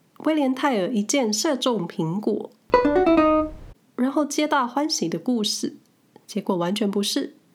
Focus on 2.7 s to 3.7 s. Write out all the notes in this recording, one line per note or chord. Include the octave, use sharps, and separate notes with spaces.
B4
D4
F#4
E4
D#4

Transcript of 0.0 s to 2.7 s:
威廉泰尔一箭射中苹果，